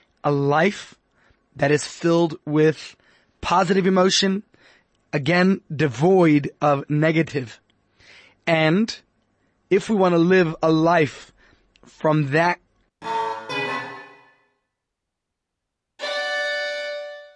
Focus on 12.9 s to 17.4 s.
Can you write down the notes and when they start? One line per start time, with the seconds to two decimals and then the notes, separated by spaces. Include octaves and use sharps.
13.02 A2 A3
13.49 C3 B4
13.65 B2 B3
16.00 D5 F#5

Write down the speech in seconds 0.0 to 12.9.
a life that is filled with positive emotion, again, devoid of negative. And if we want to live a life from that